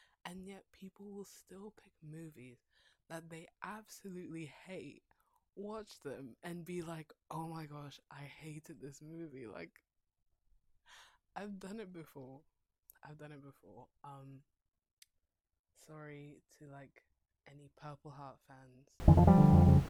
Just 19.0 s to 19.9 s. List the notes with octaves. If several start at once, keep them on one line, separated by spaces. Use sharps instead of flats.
F2 D3 E3
D#3 F3
D3
F3 G3
D3
F2
C#3